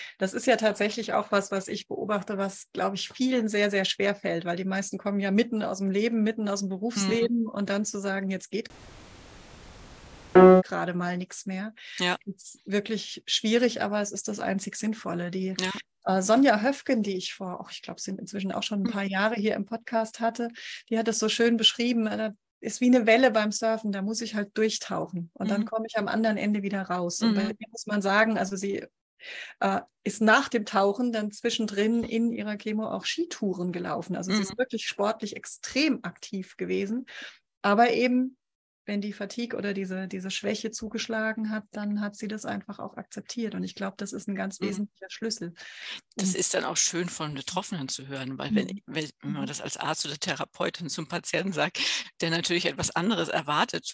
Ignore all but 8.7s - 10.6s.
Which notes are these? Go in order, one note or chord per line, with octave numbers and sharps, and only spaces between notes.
F#3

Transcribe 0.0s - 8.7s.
das ist ja tatsächlich auch was, was ich beobachte, was, glaube ich, vielen sehr, sehr schwer fällt, weil die meisten kommen ja mitten aus dem Leben, mitten aus dem mhm. Berufsleben mhm. und dann zu sagen, jetzt geht